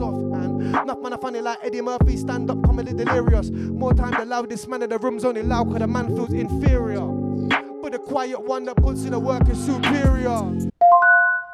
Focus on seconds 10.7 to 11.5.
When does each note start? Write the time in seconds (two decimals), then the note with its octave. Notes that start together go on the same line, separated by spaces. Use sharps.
10.81 F5
10.92 C6
11.02 F#6